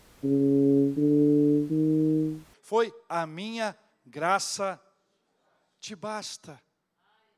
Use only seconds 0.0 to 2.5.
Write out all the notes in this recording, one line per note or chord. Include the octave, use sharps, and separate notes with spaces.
C#3
D3
D#3